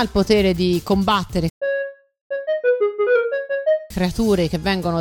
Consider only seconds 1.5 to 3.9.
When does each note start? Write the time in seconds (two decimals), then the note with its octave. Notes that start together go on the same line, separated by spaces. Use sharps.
1.61 C#5
2.30 C#5
2.47 D#5
2.64 B4
2.80 G#4
2.98 G#4
3.07 B4
3.15 A#4
3.32 C#5
3.49 C#5
3.66 D#5